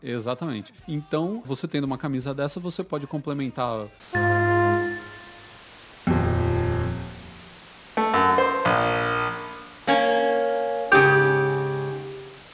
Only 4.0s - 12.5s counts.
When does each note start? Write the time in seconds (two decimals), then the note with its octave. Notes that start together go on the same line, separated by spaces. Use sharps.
4.15 G#2 F4 A6
6.07 D#1 F2
7.97 A3
8.14 F#2
8.38 C5
8.65 A#1
9.87 A#3 C#4
10.92 G#2 C#3 G4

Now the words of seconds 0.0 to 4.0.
Exatamente. Então, você tendo uma camisa dessa, você pode complementar.